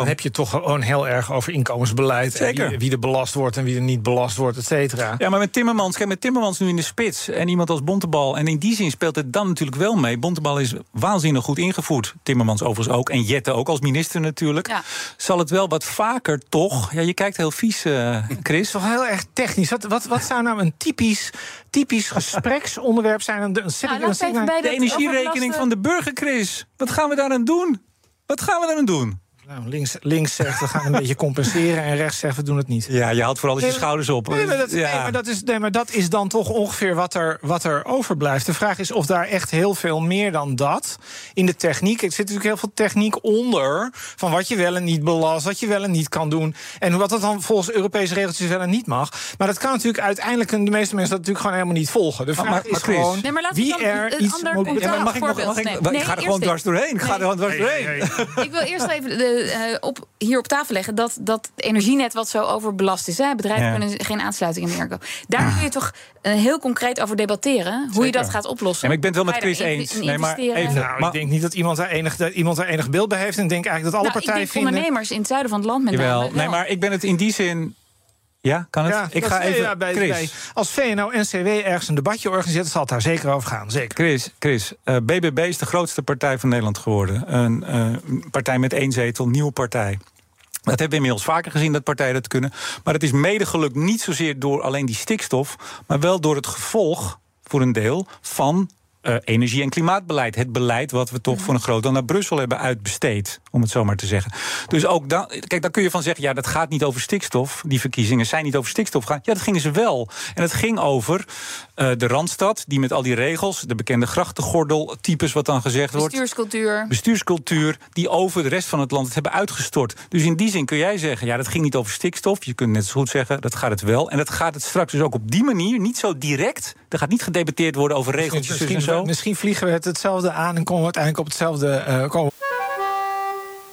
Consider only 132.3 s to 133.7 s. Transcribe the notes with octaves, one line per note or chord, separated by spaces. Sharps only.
C#5
B4
G5
C#5
G4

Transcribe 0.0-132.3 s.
Dan heb je toch gewoon heel erg over inkomensbeleid. Zeker. Wie, wie, er belast wordt en wie er niet belast wordt, et cetera. Ja, maar met Timmermans, kijk, met Timmermans nu in de spits en iemand als Bontebal. En in die zin speelt het dan natuurlijk wel mee. Bontebal is waanzinnig goed ingevoerd. Timmermans overigens ook. En Jette ook als minister natuurlijk. Ja. Zal het wel wat vaker toch. Ja, je kijkt heel vies, uh, Chris. Toch heel erg technisch. Wat, wat, wat zou nou een typisch, typisch gespreksonderwerp zijn? Een, een, nou, een, de energierekening van de burger, Chris. Wat gaan we daar aan doen? Wat gaan we daar aan doen? Nou, links, links zegt we gaan een beetje compenseren en rechts zegt we doen het niet. Ja, je houdt vooral eens je schouders op. Nee maar, dat, ja. nee, maar dat is, nee, maar dat is dan toch ongeveer wat er, wat er overblijft. De vraag is of daar echt heel veel meer dan dat in de techniek. Er zit natuurlijk heel veel techniek onder van wat je wel en niet belast, wat je wel en niet kan doen. En wat dat dan volgens Europese regeltjes wel en niet mag. Maar dat kan natuurlijk uiteindelijk, de meeste mensen dat natuurlijk gewoon helemaal niet volgen. De vraag maar, maar, is gewoon nee, maar wie er iets moet... Ja, mag ik nog, mag ik, nee, ik ga er gewoon dwars doorheen. Ik ga er gewoon dwars doorheen. Ik wil eerst even de uh, op, hier op tafel leggen dat, dat het energienet wat zo overbelast is. Hè, bedrijven ja. kunnen geen aansluiting meer komen. Daar kun je toch uh, heel concreet over debatteren. Zeker. Hoe je dat gaat oplossen. Ja, maar ik ben het wel met Chris eens. Nee, maar even, nou, maar, ik denk niet dat iemand daar enig, dat iemand daar enig beeld bij heeft. En ik denk eigenlijk dat alle nou, partijen ik denk vinden... ondernemers in het zuiden van het land met name. Nee, maar ik ben het in die zin ja, kan het? Ja, ik ga even. Ja, bij, bij, als VNO-NCW ergens een debatje organiseert, zal het daar zeker over gaan. Zeker. Chris, Chris uh, BBB is de grootste partij van Nederland geworden. Een uh, partij met één zetel, nieuwe partij. Dat hebben we inmiddels vaker gezien, dat partijen dat kunnen. Maar het is mede gelukt niet zozeer door alleen die stikstof... maar wel door het gevolg, voor een deel, van uh, energie- en klimaatbeleid. Het beleid wat we toch mm. voor een groot deel naar Brussel hebben uitbesteed. Om het zo maar te zeggen. Dus ook dan, kijk, dan kun je van zeggen: ja, dat gaat niet over stikstof. Die verkiezingen zijn niet over stikstof gaan. Ja, dat gingen ze wel. En het ging over uh, de randstad, die met al die regels, de bekende grachtengordel-types, wat dan gezegd wordt. Bestuurscultuur. Bestuurscultuur, die over de rest van het land het hebben uitgestort. Dus in die zin kun jij zeggen: ja, dat ging niet over stikstof. Je kunt net zo goed zeggen: dat gaat het wel. En dat gaat het straks dus ook op die manier, niet zo direct. Er gaat niet gedebatteerd worden over regeltjes. Dus zo. Misschien vliegen we het hetzelfde aan en komen we uiteindelijk op hetzelfde, uh, komen we